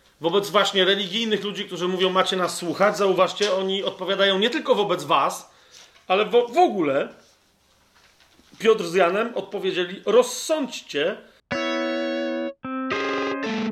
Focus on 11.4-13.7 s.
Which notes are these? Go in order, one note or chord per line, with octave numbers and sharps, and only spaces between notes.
B3 E4 C#5
C4
C#4 G4 G#4 C5 D#5
G#3 A#3 A4